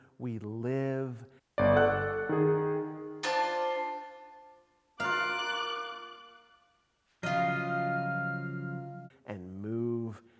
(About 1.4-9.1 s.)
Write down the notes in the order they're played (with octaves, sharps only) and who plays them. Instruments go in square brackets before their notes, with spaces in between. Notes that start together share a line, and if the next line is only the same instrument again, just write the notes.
[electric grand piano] G1 D5
A4 F#5 F#6
D#3 G#4
[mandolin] D4 F4 C5 A5
[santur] A#3 F4 [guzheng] F5 [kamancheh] D6 F#6
[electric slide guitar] C#3 F3 F#3 [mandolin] F4 D#5 [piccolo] F6